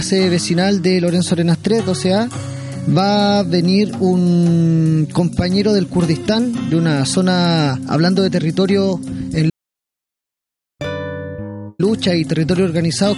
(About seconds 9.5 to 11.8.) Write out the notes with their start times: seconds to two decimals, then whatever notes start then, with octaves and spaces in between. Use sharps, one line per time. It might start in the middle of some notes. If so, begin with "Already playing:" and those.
10.81 F#2 D3 B4 D5
11.38 G#2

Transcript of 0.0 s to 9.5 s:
sede vecinal de Lorenzo Arenas 3, 12A va a venir un compañero del Kurdistán, de una zona, hablando de territorio en